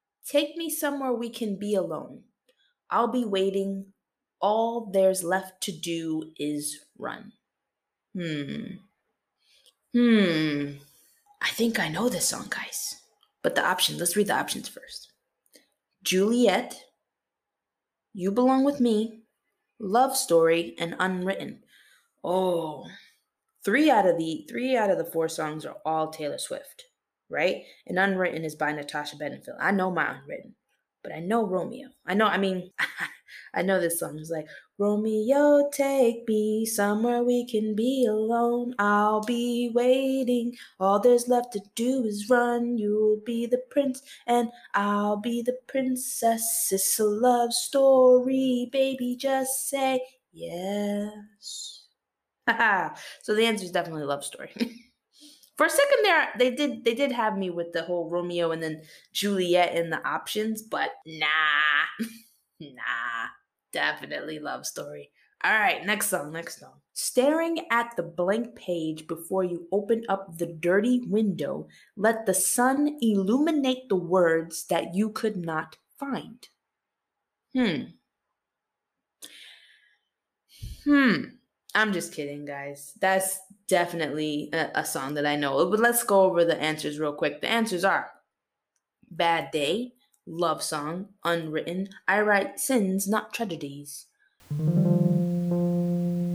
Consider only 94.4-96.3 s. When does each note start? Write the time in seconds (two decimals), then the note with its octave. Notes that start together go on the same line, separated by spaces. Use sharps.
94.51 D3
94.59 D#3
94.67 F3
94.77 G3
94.85 F3
95.51 F3